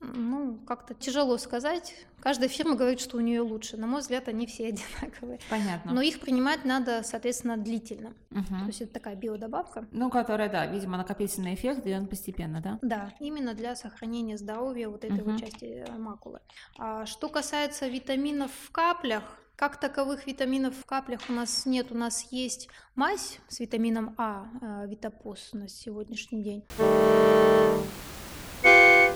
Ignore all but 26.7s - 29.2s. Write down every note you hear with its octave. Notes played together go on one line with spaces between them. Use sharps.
D#3 G3 A3
F4 G4 B4 C#7